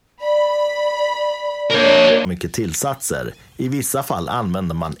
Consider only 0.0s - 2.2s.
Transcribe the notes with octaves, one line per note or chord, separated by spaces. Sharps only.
D5 B5
A#3 D4 A#4 C#5